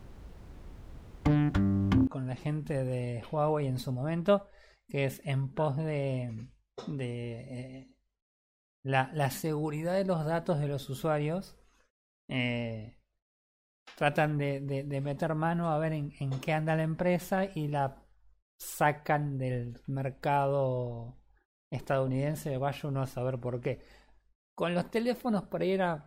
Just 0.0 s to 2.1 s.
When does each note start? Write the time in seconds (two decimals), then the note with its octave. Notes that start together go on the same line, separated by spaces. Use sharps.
1.26 D3
1.55 G2
1.92 D1